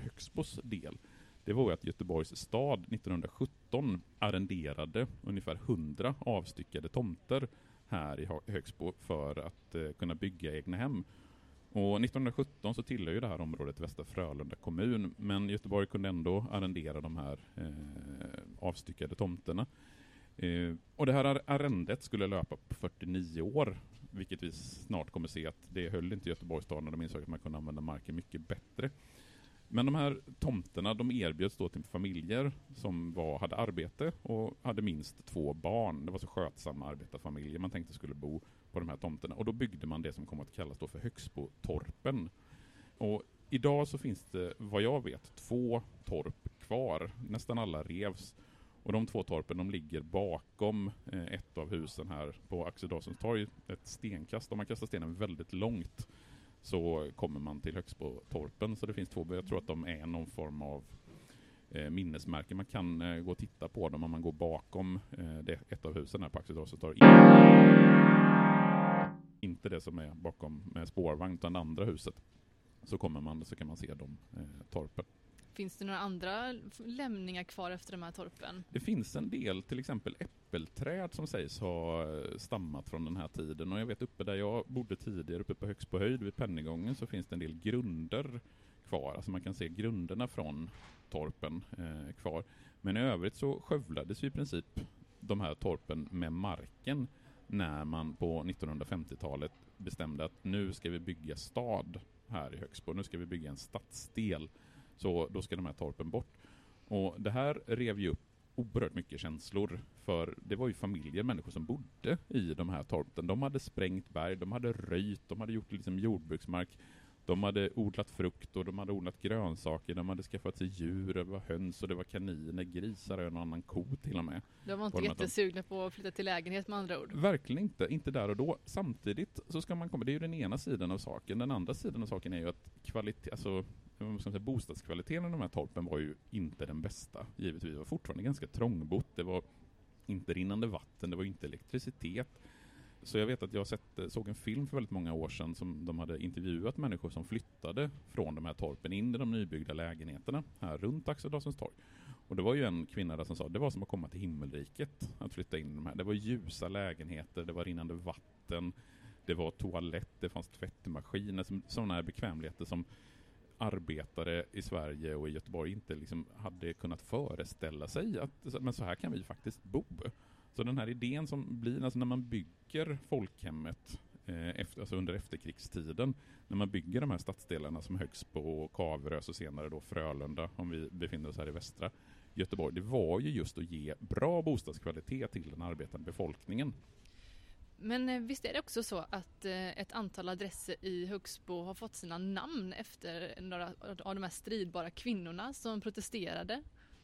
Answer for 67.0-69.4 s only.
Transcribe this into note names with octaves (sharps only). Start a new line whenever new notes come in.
D#3 F3 G3 A#3 C#4